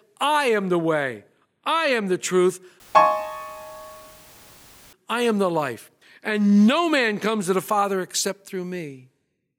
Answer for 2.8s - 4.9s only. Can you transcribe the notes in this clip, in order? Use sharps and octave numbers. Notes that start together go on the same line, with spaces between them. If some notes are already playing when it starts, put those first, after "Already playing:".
D#5 G#5 A5 C6 C#6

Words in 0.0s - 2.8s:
I am the way. I am the truth.